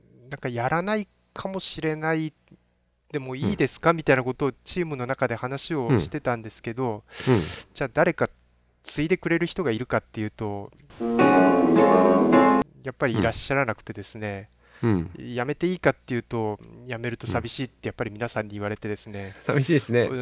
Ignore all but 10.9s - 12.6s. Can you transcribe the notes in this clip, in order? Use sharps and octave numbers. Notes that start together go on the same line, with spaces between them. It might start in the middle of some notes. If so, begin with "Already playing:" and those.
A#2
G#2 F3 A3 C#4 F#4
F#2
F2
E2
F2 G#3 C4 F4 A4 C#5
F#2
F#2
E2
F2 G#3 C4 F4 A4 C#5